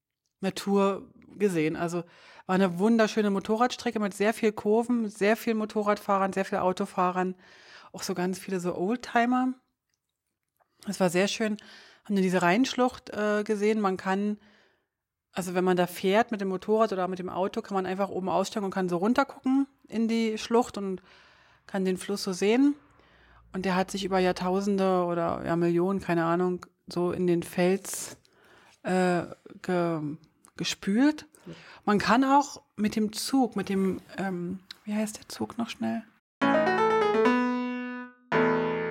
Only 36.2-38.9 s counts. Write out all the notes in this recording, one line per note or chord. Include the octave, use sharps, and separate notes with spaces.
A2 E3 C#4
D#4
F#4
A4
A4
G#4
A3
B3
E2 B2 A3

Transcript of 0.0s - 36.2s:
Natur gesehen. Also war eine wunderschöne Motorradstrecke mit sehr viel Kurven, sehr viel Motorradfahrern, sehr viel Autofahrern, auch so ganz viele so Oldtimer. Es war sehr schön. Haben dann diese Rheinschlucht äh, gesehen. Man kann, also wenn man da fährt mit dem Motorrad oder mit dem Auto, kann man einfach oben aussteigen und kann so runtergucken in die Schlucht und kann den Fluss so sehen. Und der hat sich über Jahrtausende oder ja Millionen, keine Ahnung, so in den Fels äh, ge gespült. Man kann auch mit dem Zug, mit dem, ähm, wie heißt der Zug noch schnell?